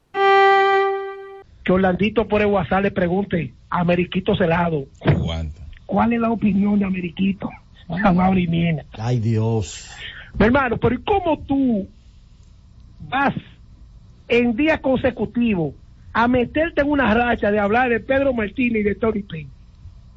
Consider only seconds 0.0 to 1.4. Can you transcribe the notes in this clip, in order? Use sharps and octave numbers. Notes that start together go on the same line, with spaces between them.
G4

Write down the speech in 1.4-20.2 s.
que Orlandito por el WhatsApp le pregunte a Ameriquito Celado. ¿Cuál es la opinión de Ameriquito? A Mauri Mina. Ay, Dios. Mi hermano, pero ¿y cómo tú vas en días consecutivos a meterte en una racha de hablar de Pedro Martínez y de Tony Peña?